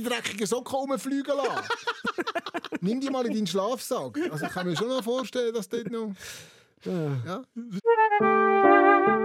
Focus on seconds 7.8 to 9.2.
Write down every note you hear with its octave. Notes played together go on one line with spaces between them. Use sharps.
A#4
A4
G#4
A3 G4
D4 F4
A3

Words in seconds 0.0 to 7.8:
dreckigen Socken rumfliegen lassen. Nimm die mal in deinen Schlafsack. Also ich kann mir schon noch vorstellen, dass dort noch... Ja, Das